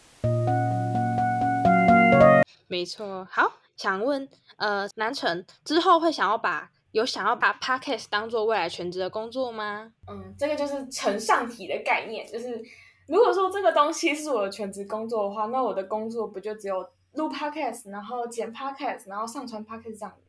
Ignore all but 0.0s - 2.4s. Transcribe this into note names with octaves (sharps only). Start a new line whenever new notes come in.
A#2 D#5
C#4 F#5
F#3 F#5
A#3 F#5
A#2 F#5
C#4 F#5
F#3 F5
A#3 F5
C#3 C#5
D#5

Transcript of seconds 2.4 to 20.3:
没错，好，想问 呃，南城之后会想要把有想要把 podcast 当做未来全职的工作吗？嗯，这个就是承上体的概念，就是如果说这个东西是我的全职工作的话，那我的工作不就只有 录 podcast，然后剪 podcast，然后上传 podcast 这样。